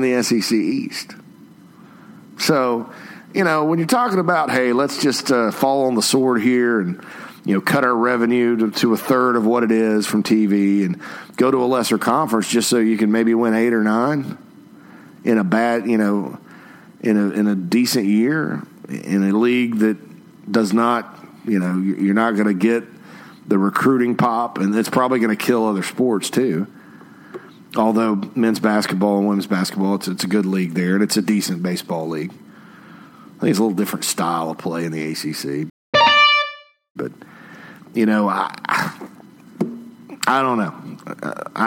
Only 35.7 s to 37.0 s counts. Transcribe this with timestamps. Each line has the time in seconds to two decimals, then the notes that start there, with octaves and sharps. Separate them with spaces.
35.95 D5
36.01 A#5
36.07 D5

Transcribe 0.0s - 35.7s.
the SEC East. So, you know, when you're talking about, hey, let's just uh, fall on the sword here and, you know, cut our revenue to, to, a third of what it is from TV and go to a lesser conference just so you can maybe win eight or nine in a bad, you know, in a in a decent year in a league that does not, you know, you're not going to get the recruiting pop, and it's probably going to kill other sports too. Although men's basketball and women's basketball, it's, it's a good league there, and it's a decent baseball league. I think it's a little different style of play in the ACC,